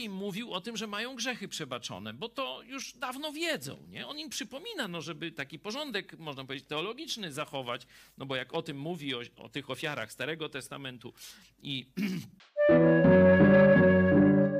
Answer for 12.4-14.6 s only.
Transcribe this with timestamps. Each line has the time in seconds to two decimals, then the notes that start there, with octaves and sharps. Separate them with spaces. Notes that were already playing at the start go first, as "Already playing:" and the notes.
12.56 D5
12.69 E3 B3
12.80 C#5
13.04 F#2
13.40 D3 G3 D4
13.76 F#2
14.11 D3 G3 D4